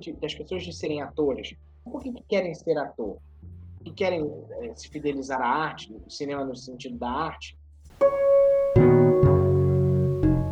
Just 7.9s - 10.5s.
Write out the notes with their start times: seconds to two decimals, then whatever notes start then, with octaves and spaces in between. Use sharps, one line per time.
8.01 C#5
8.76 A#2 D#3 B3 F#4
9.23 F#2 C#3
10.23 F1 D#4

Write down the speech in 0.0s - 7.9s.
de, das pessoas de serem atores. Por que, que querem ser ator? Que querem é, se fidelizar à arte, o cinema no sentido da arte,